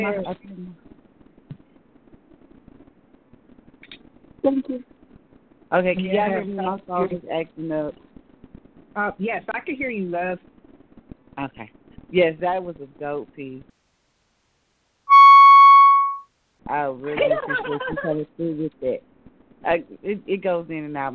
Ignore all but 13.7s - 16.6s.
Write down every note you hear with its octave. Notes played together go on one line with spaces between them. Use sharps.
C#6